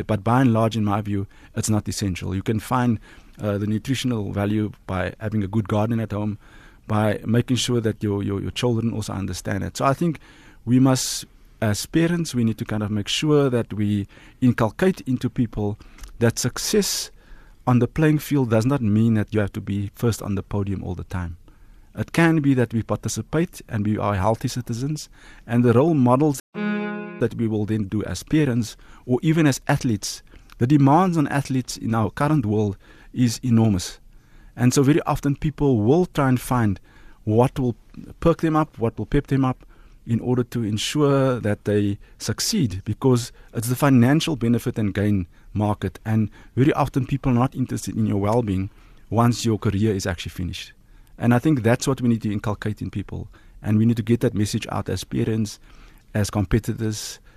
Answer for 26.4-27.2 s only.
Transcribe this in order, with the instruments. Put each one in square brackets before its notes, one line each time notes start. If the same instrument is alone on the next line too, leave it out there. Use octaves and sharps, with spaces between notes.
[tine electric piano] F3 [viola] G#3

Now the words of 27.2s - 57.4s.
that we will then do as parents or even as athletes. The demands on athletes in our current world is enormous. And so, very often, people will try and find what will perk them up, what will pep them up, in order to ensure that they succeed because it's the financial benefit and gain market. And very often people are not interested in your well being once your career is actually finished. And I think that's what we need to inculcate in people. And we need to get that message out as parents, as competitors,